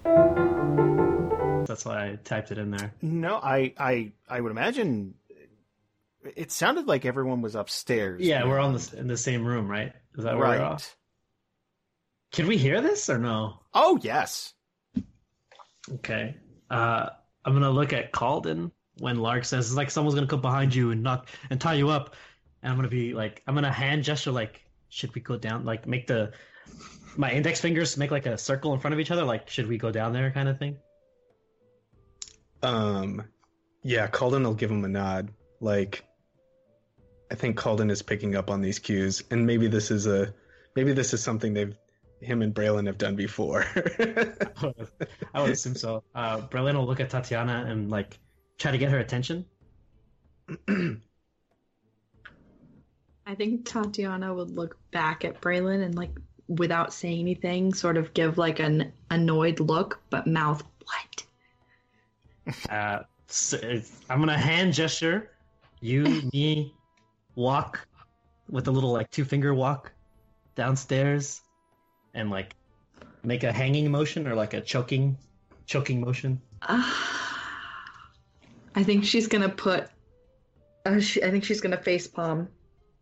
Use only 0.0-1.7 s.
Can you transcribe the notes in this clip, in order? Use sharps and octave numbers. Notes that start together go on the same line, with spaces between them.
E4
E2 F4
E2 F4
D3 F4
G3 F4 A4
E2 F4 A4
E2
A4
D3 G4 B4